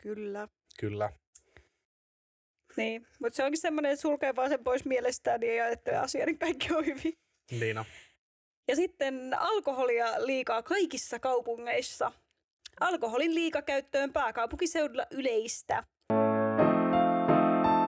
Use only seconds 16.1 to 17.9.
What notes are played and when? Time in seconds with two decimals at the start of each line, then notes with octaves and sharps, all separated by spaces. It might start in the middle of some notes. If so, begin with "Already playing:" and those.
Already playing: A2 A3 C#4 A5
16.58 F3 A3 C4 D#4 D#5
16.93 F5
17.28 F3 A3 C4 D#4 F5
17.64 A5